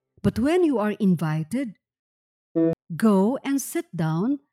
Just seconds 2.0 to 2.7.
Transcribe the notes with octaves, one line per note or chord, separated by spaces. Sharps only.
E3